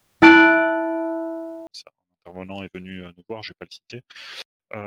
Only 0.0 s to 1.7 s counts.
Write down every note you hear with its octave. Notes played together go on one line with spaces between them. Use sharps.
E4 A5 F#6 D7